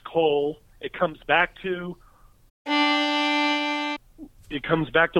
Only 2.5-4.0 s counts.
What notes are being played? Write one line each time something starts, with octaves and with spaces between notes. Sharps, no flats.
D4 G5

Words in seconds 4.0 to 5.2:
it comes back to